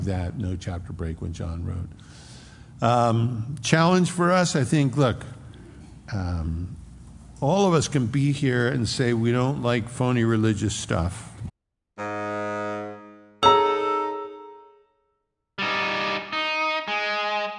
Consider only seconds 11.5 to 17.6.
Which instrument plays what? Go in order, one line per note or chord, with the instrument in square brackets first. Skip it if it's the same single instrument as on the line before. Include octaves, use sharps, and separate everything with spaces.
[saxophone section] G#2
[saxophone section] D#4 A4 [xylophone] G#4 C#5 [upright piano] A#5 E6
[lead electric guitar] G3 D#4
D#4
G#3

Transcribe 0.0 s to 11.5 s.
that no chapter break when John wrote. Um, challenge for us, I think, look, um, all of us can be here and say we don't like phony religious stuff,